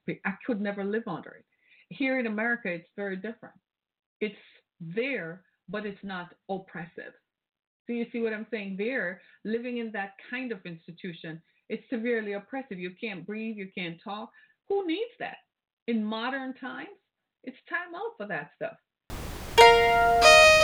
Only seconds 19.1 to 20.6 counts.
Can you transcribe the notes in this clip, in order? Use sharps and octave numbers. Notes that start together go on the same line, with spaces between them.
A#4 F5
D#5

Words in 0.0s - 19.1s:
I could never live under it. Here in America, it's very different. It's there, but it's not oppressive. Do you see what I'm saying? There, living in that kind of institution, it's severely oppressive. You can't breathe, you can't talk. Who needs that? In modern times, it's time out for that stuff.